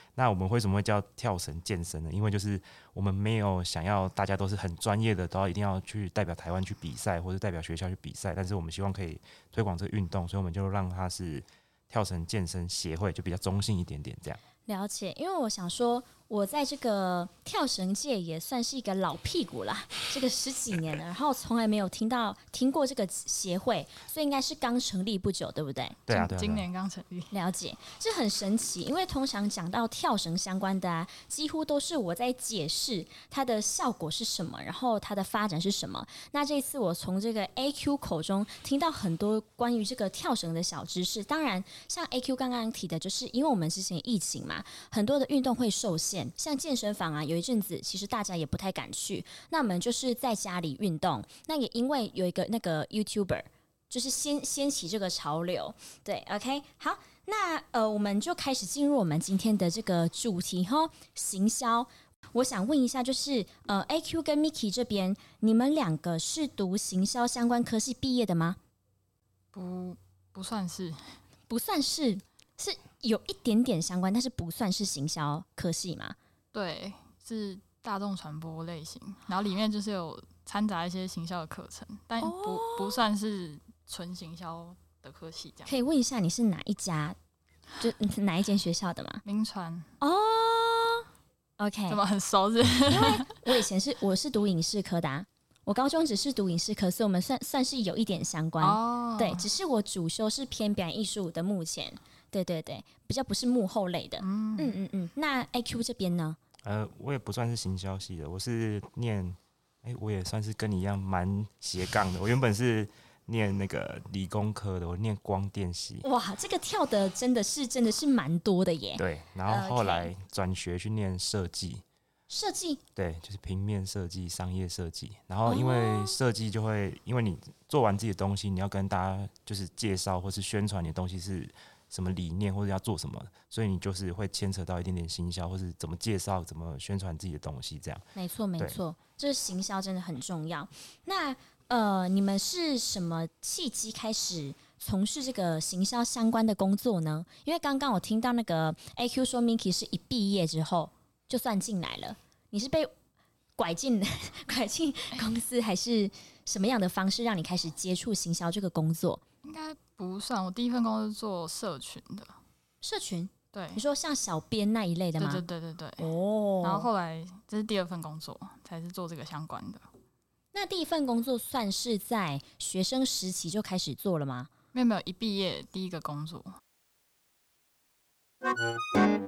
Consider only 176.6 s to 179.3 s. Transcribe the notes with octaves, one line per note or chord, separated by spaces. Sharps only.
B3 F#4 C5
A#2 F#6
D#6
G#3 A#3 D4 F#4 C5 F#5
G2